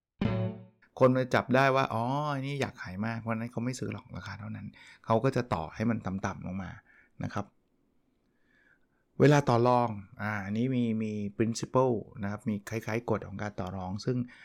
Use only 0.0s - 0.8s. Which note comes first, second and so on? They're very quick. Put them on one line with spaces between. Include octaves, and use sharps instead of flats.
G3 A2 F#3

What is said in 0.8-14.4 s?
คนมาจับได้ว่าอ๋อนี่อยากขายมากเพราะนั้นเขาไม่ซื้อหรอกราคาเท่านั้นเขาก็จะต่อให้มันต่ำๆลงมานะครับเวลาต่อรอง อ่า อันนี้มีมี principle นะครับ มีคล้ายๆกฎของการต่อรอง ซึ่ง